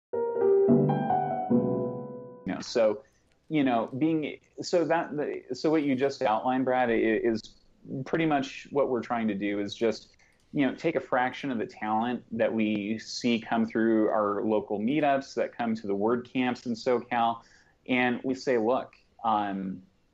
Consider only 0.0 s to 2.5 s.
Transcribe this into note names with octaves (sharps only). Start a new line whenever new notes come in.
A#4
A#4
G4
D2 D3 G3 B3 E5
G5
F#5
E5
C#2 B2 F#3 B4